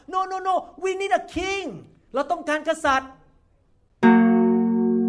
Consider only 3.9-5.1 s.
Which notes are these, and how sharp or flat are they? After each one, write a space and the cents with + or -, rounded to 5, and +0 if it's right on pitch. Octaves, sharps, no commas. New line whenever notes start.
F#3 -10 A#3 -30 F#4 +0